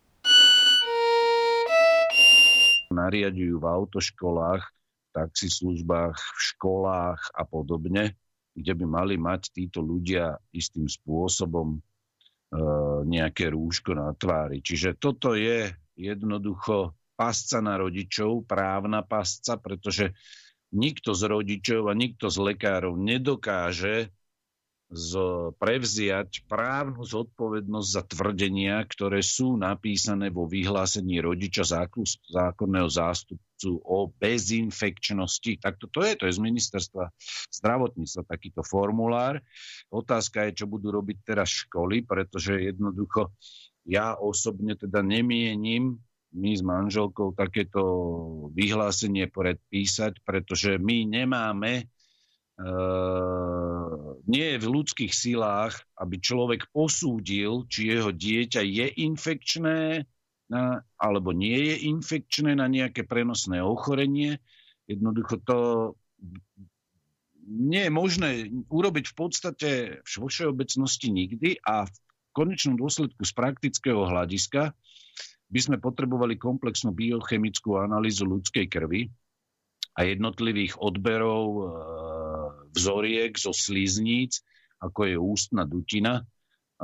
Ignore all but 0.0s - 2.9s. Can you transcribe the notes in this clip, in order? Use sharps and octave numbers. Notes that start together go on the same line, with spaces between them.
F#6
A#4
E5
F7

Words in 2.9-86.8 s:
nariadujú v autoškolách, taxislužbách, v školách a podobne kde by mali mať títo ľudia istým spôsobom e, nejaké rúško na tvári. Čiže toto je jednoducho pasca na rodičov, právna pasca, pretože nikto z rodičov a nikto z lekárov nedokáže z, prevziať právnu zodpovednosť za tvrdenia, ktoré sú napísané vo vyhlásení rodiča zákonného zástupcu o bezinfekčnosti. Tak to, to je, to je z ministerstva zdravotníctva takýto formulár. Otázka je, čo budú robiť teraz školy, pretože jednoducho ja osobne teda nemienim my s manželkou takéto vyhlásenie predpísať, pretože my nemáme nie je v ľudských silách, aby človek posúdil, či jeho dieťa je infekčné na, alebo nie je infekčné na nejaké prenosné ochorenie. Jednoducho to nie je možné urobiť v podstate vo všeobecnosti nikdy a v konečnom dôsledku z praktického hľadiska by sme potrebovali komplexnú biochemickú analýzu ľudskej krvi a jednotlivých odberov e, vzoriek zo slizníc, ako je ústna dutina,